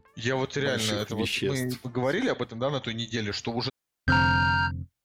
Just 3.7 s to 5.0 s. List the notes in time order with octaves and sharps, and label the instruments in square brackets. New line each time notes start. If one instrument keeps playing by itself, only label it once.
[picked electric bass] F1 D3 C4 [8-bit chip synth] A#5 F6 G6